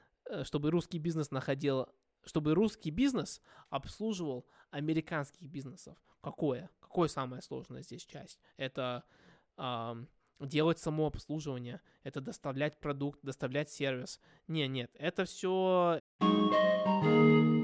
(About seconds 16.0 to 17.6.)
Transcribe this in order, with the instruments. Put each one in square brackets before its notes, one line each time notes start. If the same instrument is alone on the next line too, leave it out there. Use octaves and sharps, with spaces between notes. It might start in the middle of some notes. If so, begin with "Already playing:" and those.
[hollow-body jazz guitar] F#3 G#3 D#4 [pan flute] C#6
[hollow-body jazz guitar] C5 [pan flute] D#5
[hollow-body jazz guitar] G3 [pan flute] A#5
[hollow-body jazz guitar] D#3 A#3 [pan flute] G#4